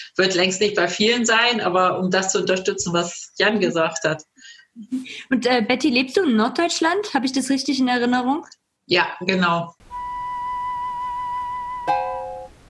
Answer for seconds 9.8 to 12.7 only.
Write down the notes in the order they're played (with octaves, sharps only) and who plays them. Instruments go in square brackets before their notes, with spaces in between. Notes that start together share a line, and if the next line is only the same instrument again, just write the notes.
[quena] B5
[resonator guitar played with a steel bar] C5 F#5 G#5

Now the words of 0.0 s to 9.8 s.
Wird längst nicht bei vielen sein, aber um das zu unterstützen, was Jan gesagt hat. Und äh, Betty, lebst du in Norddeutschland? Habe ich das richtig in Erinnerung? Ja, genau.